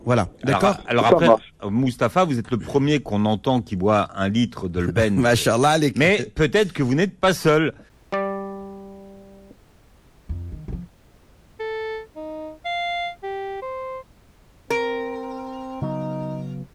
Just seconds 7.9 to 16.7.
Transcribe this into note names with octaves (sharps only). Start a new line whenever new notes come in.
G3 D5
F2
D#3
D#3 F3
A4
D#4
F5
G4
C5
C4 A#4
C#3 F#3 B3 D#4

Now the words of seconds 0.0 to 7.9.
Voilà, d'accord? Alors, après, Mustapha, vous êtes le premier qu'on entend qui boit un litre de ben. Machallah, alik. Mais peut-être que vous n'êtes pas seul.